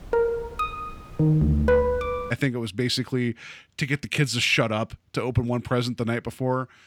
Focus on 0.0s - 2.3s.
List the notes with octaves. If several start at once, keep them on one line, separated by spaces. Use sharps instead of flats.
A#4
D#6
D#3
D2
B4
D6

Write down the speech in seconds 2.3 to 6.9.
I think it was basically to get the kids to shut up to open one present the night before.